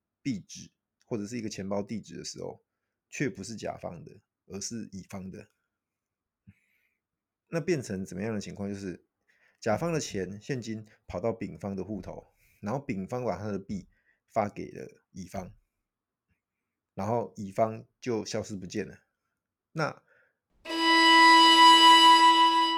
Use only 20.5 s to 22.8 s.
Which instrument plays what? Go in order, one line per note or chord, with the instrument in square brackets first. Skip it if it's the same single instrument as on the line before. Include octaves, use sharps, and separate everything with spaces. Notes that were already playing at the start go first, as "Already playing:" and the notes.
[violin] E4 B5